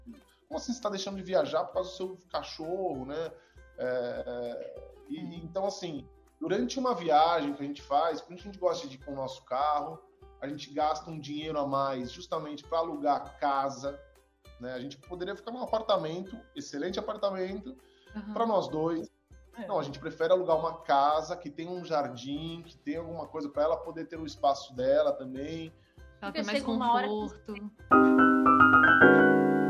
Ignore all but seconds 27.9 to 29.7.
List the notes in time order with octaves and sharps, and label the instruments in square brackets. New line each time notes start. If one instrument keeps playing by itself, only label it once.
[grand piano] C4 D#4 G4 [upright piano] D#6 F6
[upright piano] E6 F#6
D6 E6
D#6 F6
D#6 F6
G6
E6 F#6
[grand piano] D#3 G#3 C#4 F#4 B4 [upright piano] F6 G6
[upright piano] F#6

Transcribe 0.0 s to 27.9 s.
Como assim você está deixando de viajar por causa do seu cachorro, né? É, e, hum. então, assim, durante uma viagem que a gente faz, quando a gente gosta de ir com o nosso carro, a gente gasta um dinheiro a mais justamente para alugar casa. Né? A gente poderia ficar num apartamento, excelente apartamento, uhum. para nós dois. É. Não, a gente prefere alugar uma casa que tem um jardim, que tem alguma coisa para ela poder ter o espaço dela também. Ela tem mais conforto.